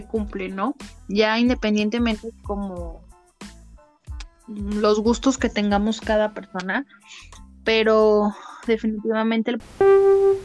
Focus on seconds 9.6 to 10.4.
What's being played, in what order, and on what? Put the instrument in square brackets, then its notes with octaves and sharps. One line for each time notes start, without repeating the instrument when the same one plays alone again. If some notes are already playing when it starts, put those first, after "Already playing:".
[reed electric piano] G4